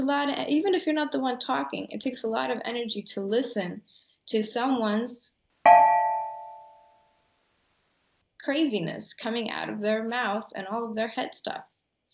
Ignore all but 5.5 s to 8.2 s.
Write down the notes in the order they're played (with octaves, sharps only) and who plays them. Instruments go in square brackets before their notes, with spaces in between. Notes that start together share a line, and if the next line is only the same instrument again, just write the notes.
[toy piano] D5 E5 F5 G#5 A5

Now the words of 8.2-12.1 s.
craziness coming out of their mouth and all of their head stuff.